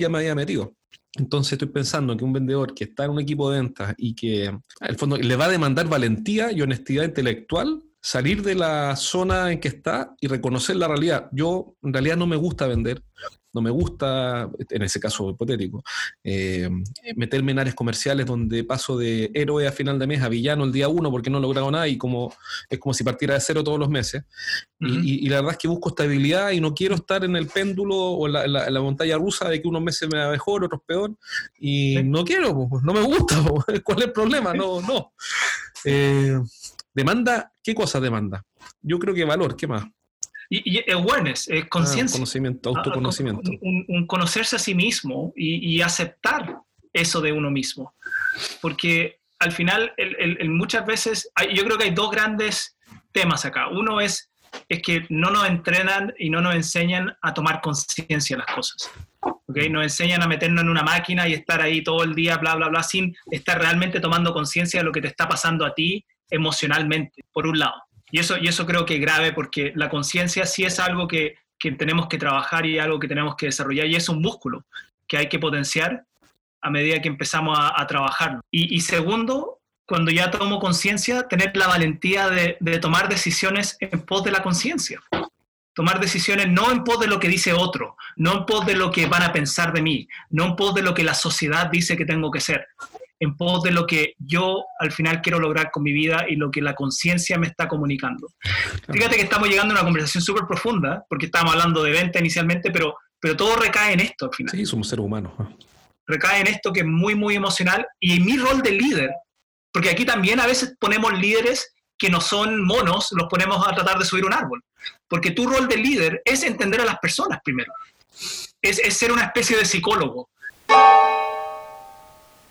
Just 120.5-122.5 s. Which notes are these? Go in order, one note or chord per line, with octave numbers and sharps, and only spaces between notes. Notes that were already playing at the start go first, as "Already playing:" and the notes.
A4 C#5 D#5 G5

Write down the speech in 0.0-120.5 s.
ya me había metido. Entonces estoy pensando que un vendedor que está en un equipo de ventas y que al fondo le va a demandar valentía y honestidad intelectual salir de la zona en que está y reconocer la realidad. Yo en realidad no me gusta vender, no me gusta, en ese caso hipotético, eh, meterme en áreas comerciales donde paso de héroe a final de mes a villano el día uno porque no he logrado nada y como, es como si partiera de cero todos los meses. y, la verdad es que busco estabilidad y no quiero estar en el péndulo o en la, montaña rusa de que unos meses me va mejor, otros peor. Y no quiero, no me gusta. ¿Cuál es el problema? No, no. Eh, Demanda, ¿qué cosa demanda? Yo creo que valor, ¿qué más? Y, awareness, eh, conciencia. conocimiento, ah, autoconocimiento. Un, conocerse a sí mismo y, aceptar eso de uno mismo. Porque al final, muchas veces, yo creo que hay dos grandes temas acá. Uno es, es que no nos entrenan y no nos enseñan a tomar conciencia de las cosas. ¿okay? Nos enseñan a meternos en una máquina y estar ahí todo el día, bla, bla, bla, sin estar realmente tomando conciencia de lo que te está pasando a ti emocionalmente, por un lado. Y eso, y eso creo que es grave porque la conciencia sí es algo que, que, tenemos que trabajar y algo que tenemos que desarrollar y es un músculo que hay que potenciar a medida que empezamos a, trabajarlo. Y, segundo, cuando ya tomo conciencia, tener la valentía de, de tomar decisiones en pos de la conciencia. Tomar decisiones no en pos de lo que dice otro, no en pos de lo que van a pensar de mí, no en pos de lo que la sociedad dice que tengo que ser, en pos de lo que yo al final quiero lograr con mi vida y lo que la conciencia me está comunicando. Fíjate que estamos llegando a una conversación súper profunda, porque estábamos hablando de venta inicialmente, pero, pero todo recae en esto al final. Sí, somos seres humanos. Recae en esto que es muy, muy emocional y en mi rol de líder, porque aquí también a veces ponemos líderes que no son monos, los ponemos a tratar de subir un árbol, porque tu rol de líder es entender a las personas primero, es, es ser una especie de psicólogo,